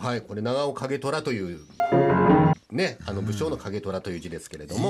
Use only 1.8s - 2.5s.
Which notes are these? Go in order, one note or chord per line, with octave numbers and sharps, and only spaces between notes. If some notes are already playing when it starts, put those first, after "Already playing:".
Already playing: F5
C#3 F3
F#1
F2 D#3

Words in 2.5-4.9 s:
ね、あの武将の影虎という字ですけれども。